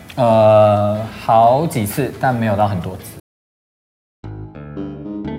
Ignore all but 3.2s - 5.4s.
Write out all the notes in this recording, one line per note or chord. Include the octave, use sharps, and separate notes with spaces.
G#1
D2
G2
G#2
D#1 D2 A3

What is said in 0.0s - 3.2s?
呃，好几次，但没有到很多次。